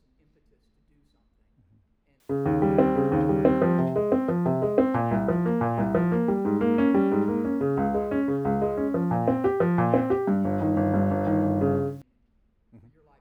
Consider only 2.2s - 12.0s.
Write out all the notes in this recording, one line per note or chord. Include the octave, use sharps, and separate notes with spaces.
C#3
D#2
G3
C4
C#3
D#2
G3
C4
F3
C3
G#3
C4
F3
C3
G#3
C4
A#2
C2
F3
A#3
A#2
C2
F3
A#3
G3
G#2
A#3
C#4
G3
G#2
A#3
C#4
C#3
C#2
G#3
C#4
C#3
C#2
G#3
C#4
F3
A#2
C4
G4
F3
A#2
C4
G4
G2
G1
D#3
G1
G2
G1
D#3
G1
C#3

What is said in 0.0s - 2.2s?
an impetus to do something.